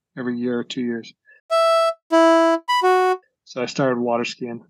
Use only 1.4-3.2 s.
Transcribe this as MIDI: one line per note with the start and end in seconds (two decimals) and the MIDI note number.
1.51 1.89 76
2.12 2.54 64
2.69 2.80 83
2.83 3.12 66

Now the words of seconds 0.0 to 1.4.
every year or two years.